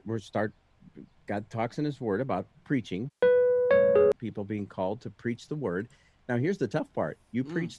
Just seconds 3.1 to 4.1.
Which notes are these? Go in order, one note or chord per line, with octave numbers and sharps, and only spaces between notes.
B4
C#5
G#4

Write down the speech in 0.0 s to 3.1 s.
we start. God talks in His Word about preaching,